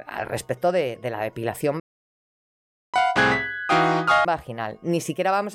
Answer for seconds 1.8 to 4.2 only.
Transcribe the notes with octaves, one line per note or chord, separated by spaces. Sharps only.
F5 F#5 B5
C2 A2 C4 G#4 F#6 G#6
B6
E3 D#4 F#4 F5 G5 D#6
D#5 F5 G#5 C#6 D#6 F6